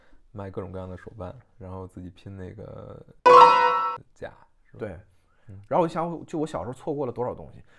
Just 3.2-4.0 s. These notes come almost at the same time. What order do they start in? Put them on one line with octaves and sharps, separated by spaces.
B4 C#6 C6 E6 A#5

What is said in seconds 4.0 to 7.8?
甲，是吧？对，然后我就想，就我小时候错过了多少东西，